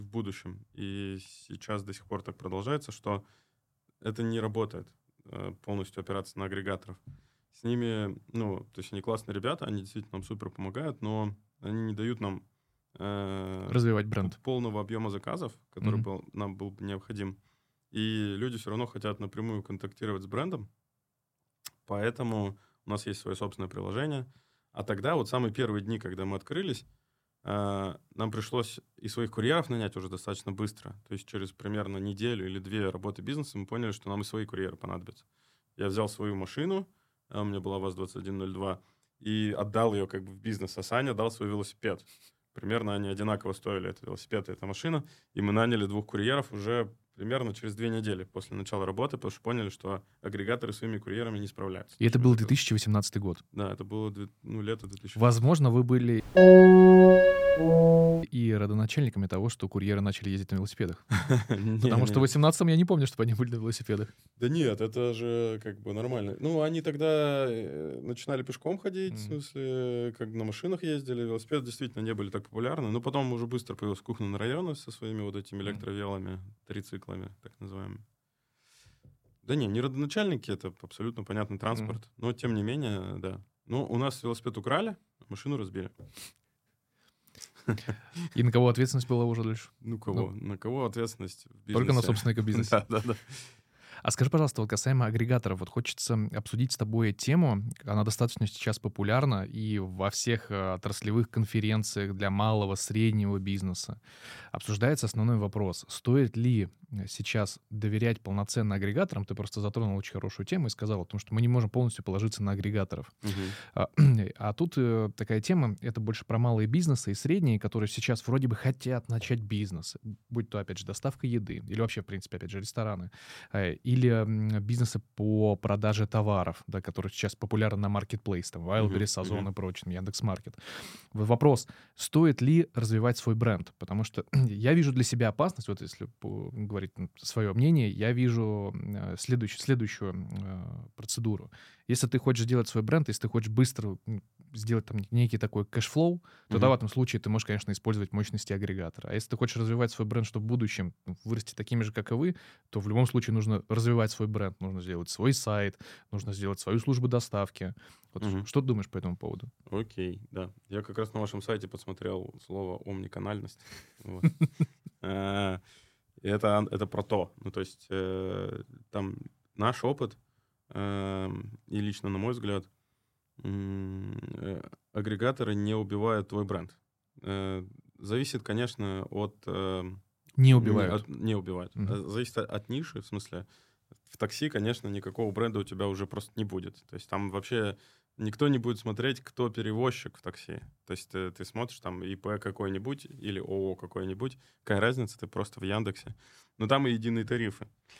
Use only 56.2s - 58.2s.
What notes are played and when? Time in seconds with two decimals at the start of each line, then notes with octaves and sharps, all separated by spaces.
56.37 F#3 C#5
57.58 E3